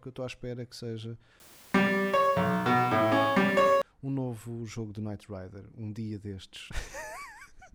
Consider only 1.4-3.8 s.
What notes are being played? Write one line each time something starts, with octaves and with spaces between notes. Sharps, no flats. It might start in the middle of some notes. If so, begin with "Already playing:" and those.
G3
C#5
B1
B2
A2
C#4
G3
C#5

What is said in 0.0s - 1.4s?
que eu estou à espera que seja